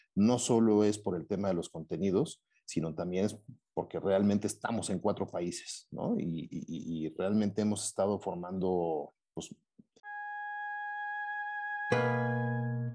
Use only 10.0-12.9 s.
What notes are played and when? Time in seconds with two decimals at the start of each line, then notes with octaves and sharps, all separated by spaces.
10.05 G#5
11.92 B2 A#3 B4